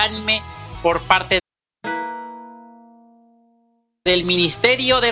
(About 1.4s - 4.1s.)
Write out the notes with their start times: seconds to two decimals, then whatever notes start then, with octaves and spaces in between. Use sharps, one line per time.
1.84 A#3 E4 B4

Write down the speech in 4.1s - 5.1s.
del Ministerio de